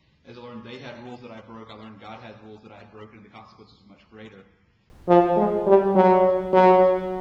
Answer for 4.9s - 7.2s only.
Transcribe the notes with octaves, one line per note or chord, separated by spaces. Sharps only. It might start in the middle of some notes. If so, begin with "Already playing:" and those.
F3
G#3
G3
F#3
F#3